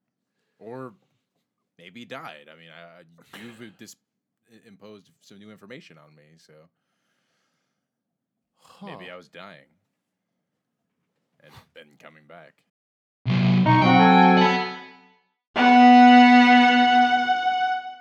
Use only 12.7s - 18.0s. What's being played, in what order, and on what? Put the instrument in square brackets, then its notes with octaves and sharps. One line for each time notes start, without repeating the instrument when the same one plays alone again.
[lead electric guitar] C3 F#3
[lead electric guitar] B1 [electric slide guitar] D#4 [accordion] C#6
[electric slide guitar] F#3 C4 F#4 [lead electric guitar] G5
[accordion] A4 G#5
[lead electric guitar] F#5 B5
[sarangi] B3 [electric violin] F#5